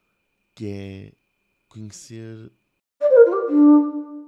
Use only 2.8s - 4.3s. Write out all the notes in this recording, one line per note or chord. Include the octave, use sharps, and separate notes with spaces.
D5
C5
A#4
F4
G4
D4